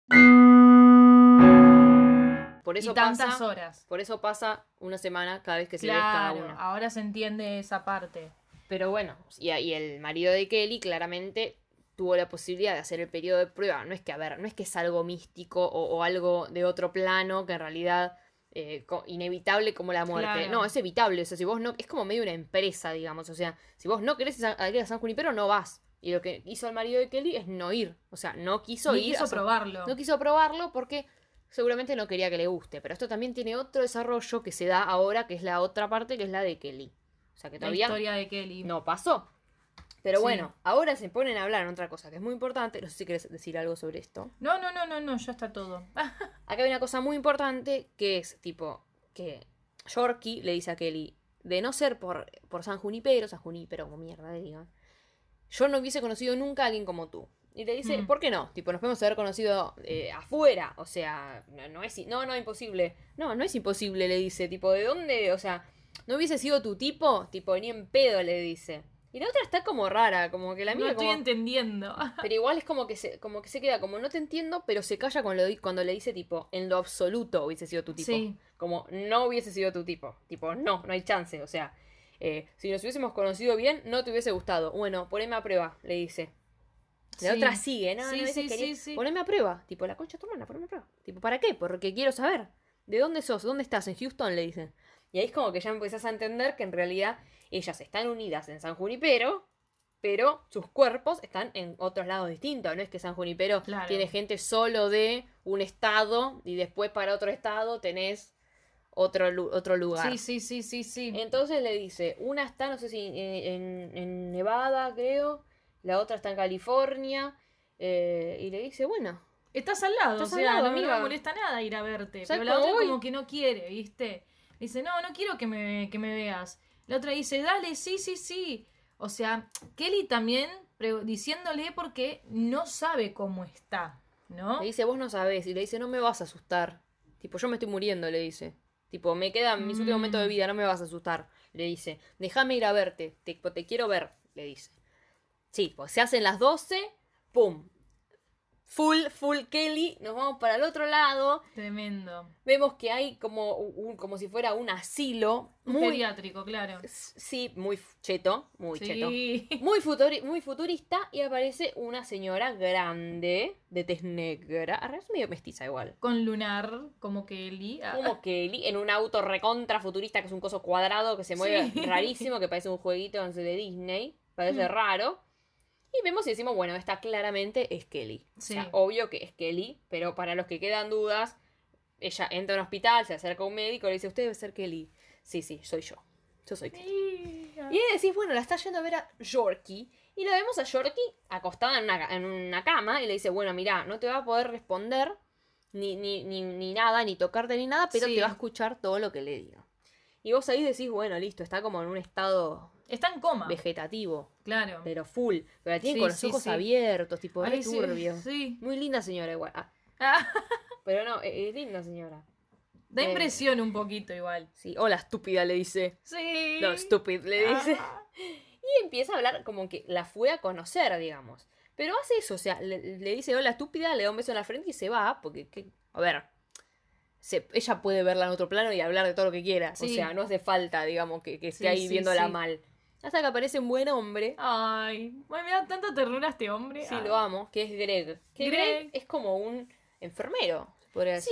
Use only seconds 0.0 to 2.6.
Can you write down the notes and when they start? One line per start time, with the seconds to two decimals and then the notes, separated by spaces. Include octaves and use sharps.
0.11 B3 F#6 B6 C7
1.39 D#2 B2 C#4